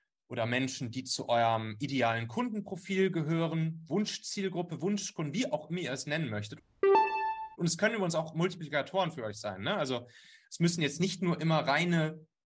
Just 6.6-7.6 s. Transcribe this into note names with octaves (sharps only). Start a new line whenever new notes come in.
G4
A5
A5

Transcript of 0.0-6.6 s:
oder Menschen, die zu eurem idealen Kundenprofil gehören, Wunschzielgruppe, Wunschkunden, wie auch immer ihr es nennen möchtet.